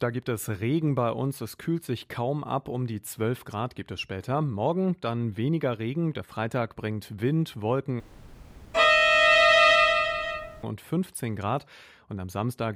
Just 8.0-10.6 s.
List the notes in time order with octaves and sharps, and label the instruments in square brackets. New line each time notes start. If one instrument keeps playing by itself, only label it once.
[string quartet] D#5 E5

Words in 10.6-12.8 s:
und 15 Grad. Und am Samstag